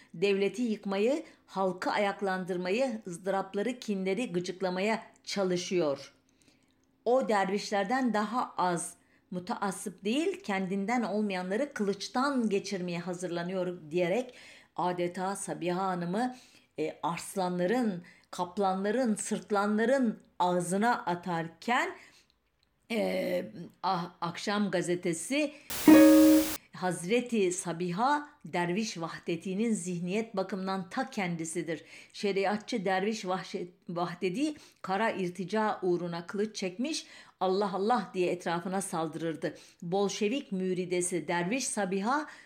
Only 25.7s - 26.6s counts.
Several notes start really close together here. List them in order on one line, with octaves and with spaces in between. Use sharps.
D#4 D#5 C#5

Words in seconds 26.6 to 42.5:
Hazreti Sabiha derviş vahdetinin zihniyet bakımından ta kendisidir. Şeriatçı derviş vahşet, vahdedi kara irtica uğruna kılıç çekmiş Allah Allah diye etrafına saldırırdı. Bolşevik müridesi derviş Sabiha